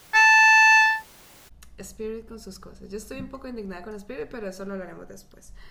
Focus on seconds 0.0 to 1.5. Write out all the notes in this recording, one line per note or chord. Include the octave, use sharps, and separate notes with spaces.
A5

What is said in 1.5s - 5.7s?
Spirit con sus cosas. Yo estoy un poco indignada con Spirit, pero eso lo hablaremos después.